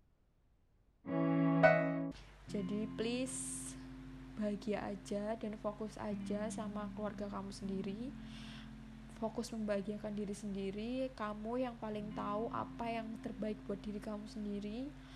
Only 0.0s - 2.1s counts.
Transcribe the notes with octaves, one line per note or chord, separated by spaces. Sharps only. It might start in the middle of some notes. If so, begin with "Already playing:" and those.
E3 C#4
D#5 E5 F#5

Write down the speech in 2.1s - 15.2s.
Jadi please bahagia aja dan fokus aja sama keluarga kamu sendiri. Fokus membahagiakan diri sendiri. Kamu yang paling tahu apa yang terbaik buat diri kamu sendiri.